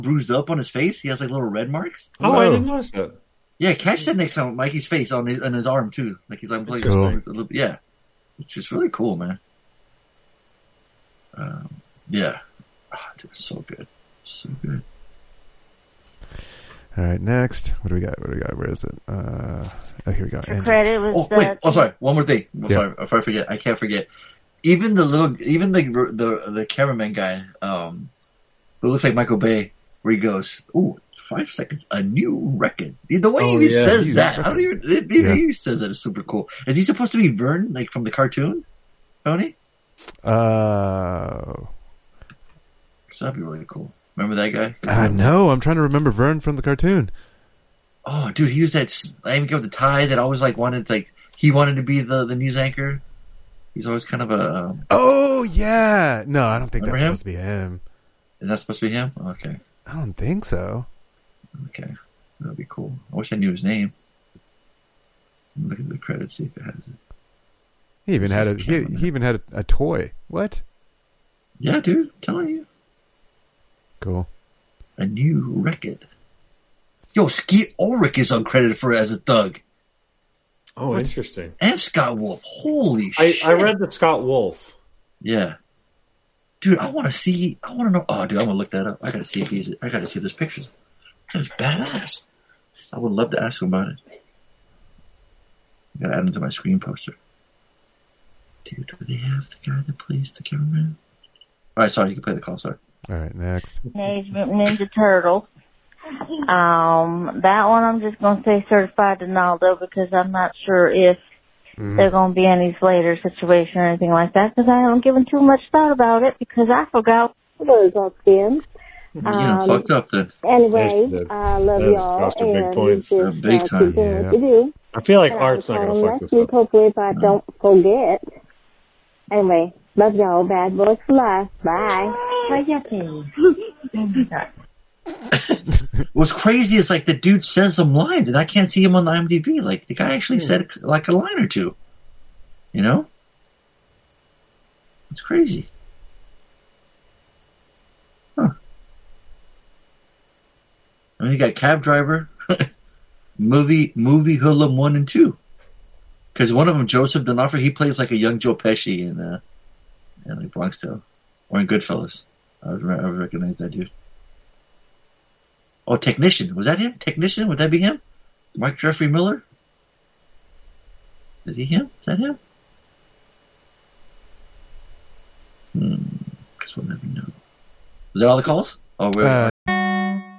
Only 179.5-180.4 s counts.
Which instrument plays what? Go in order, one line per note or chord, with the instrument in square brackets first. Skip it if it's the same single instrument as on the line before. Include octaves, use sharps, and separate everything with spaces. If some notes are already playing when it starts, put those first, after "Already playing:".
[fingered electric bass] G3 [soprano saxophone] F#4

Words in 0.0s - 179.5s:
bruised up on his face. He has like little red marks. Oh, I didn't notice that. Yeah, catch that next time with Mikey's face on his on his arm too. Like he's like playing Cool. a little, yeah. It's just really cool, man. Um, yeah. Ah, dude, so good. So good. All right, next. What do we got? What do we got? Where is it? Uh, oh, here we go. Your credit was Oh wait, oh sorry. One more thing. I'm Yeah. sorry. If I forget, I can't forget. Even the little, even the the the cameraman guy, um, who looks like Michael Bay, where he goes, "Ooh, five seconds, a new record." The way Oh, he yeah. says that, I don't even. The, the Yeah. way he says that is super cool. Is he supposed to be Vern, like from the cartoon, Tony? Uh, So that'd be really cool. Remember that guy? I know. I'm trying to remember Vern from the cartoon. Oh, dude, he was that same guy with the tie that always like wanted to, like he wanted to be the the news anchor. He's always kind of a. Um, Oh yeah. No, I don't think that's him? supposed to be him. is that supposed to be him? Okay, I don't think so. okay, that'd be cool. I wish I knew his name. Look at the credits, see if it has it. He even had a he, he even had a, a toy. What? Yeah, dude, I'm telling you, Cool. a new record. Yo, Skeet Ulrich is uncredited for as a thug, Oh, interesting. and Scott Wolf. Holy I, shit! I read the Scott Wolf. Yeah, dude, I want to see. I want to know. Oh, dude, I'm gonna look that up. I gotta see if he's. I gotta see those pictures. That's badass. I would love to ask him about it. I gotta add him to my screen poster. Dude, do they have the guy that plays the cameraman? All right, sorry, you can play the call. Sorry. All right, next. Ninja Turtles. Um, that one I'm just gonna say certified Donaldo because I'm not sure if Mhm. there's gonna be any Slater situation or anything like that because I haven't given too much thought about it because I forgot those up then. You done fucked up then. Anyway, Yes. I love That y'all cost her big and points. you just big uh, time, yeah. what do. I feel like And Art's not gonna calling fuck this week, up. Hopefully, if I don't forget. Anyway, love y'all. Bad boys for life. Bye. Bye, Jackie. What's crazy is like the dude says some lines, and I can't see him on the IMDb. Like the guy actually said like a line or two. You know, it's crazy. Huh. mean, you got cab driver, movie movie hoodlum one and two. Because one of them, Joseph D'Onofrio, he plays like a young Joe Pesci in uh, in like Bronx Tale or in Goodfellas. I would, I would recognize that dude. Oh, technician. Was that him? Technician? Would that be him? Mike Jeffrey Miller? Is he him? Is that him? Hmm. Guess we'll never know. Was that all the calls? Oh, we're, Uh,